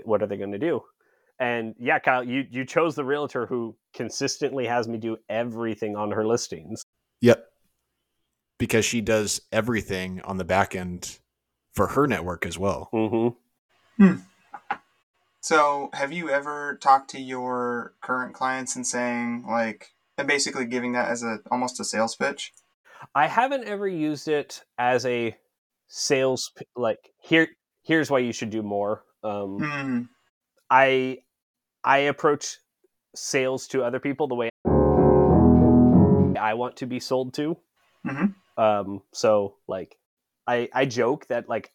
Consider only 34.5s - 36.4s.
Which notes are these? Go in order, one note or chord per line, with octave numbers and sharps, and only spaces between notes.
D2 C#3 F#3
D2 C#3 F#3
E1 E2 B2
E1 E2 B2
G1 F#2 C#3